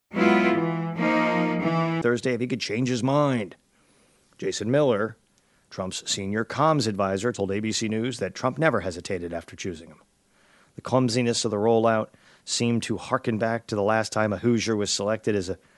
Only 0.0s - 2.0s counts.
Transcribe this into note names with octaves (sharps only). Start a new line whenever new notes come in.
F#3 G#3 B3 E4 F4
E3
F3 A#3 D#4
E3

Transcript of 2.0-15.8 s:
Thursday if he could change his mind. Jason Miller, Trump's senior comms advisor, told ABC News that Trump never hesitated after choosing him. The clumsiness of the rollout seemed to harken back to the last time a Hoosier was selected as a